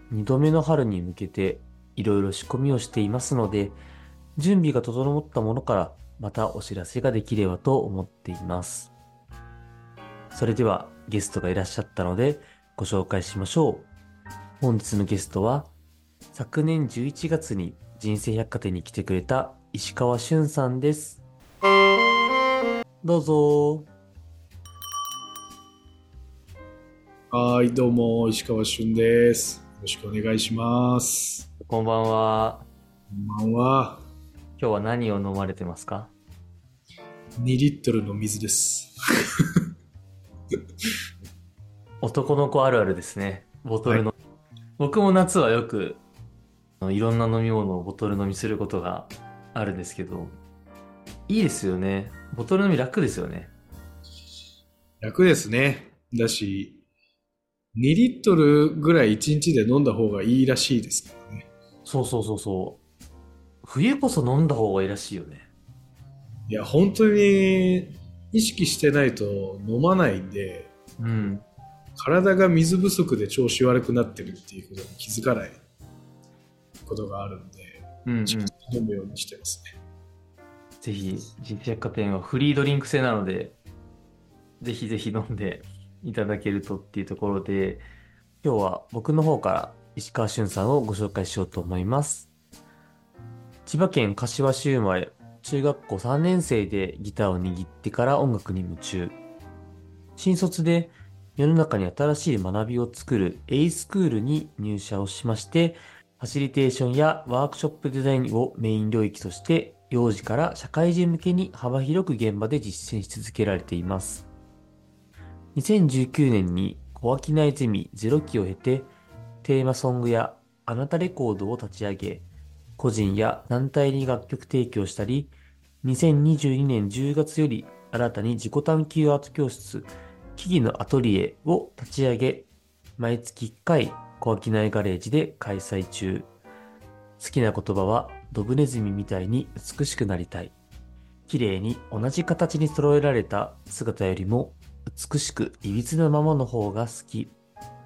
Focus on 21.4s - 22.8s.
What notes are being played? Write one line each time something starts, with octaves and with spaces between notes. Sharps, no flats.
G3 C6
A#3 C6
C4 C6
A#3